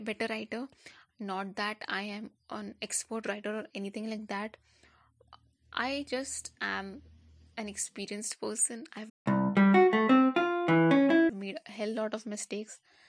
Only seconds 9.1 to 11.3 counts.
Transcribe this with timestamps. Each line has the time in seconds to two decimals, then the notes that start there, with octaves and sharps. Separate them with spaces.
9.27 C2
9.57 G3
9.74 F#4
9.93 A3
10.09 C4
10.36 F4
10.68 E3
10.91 C#4
11.10 E4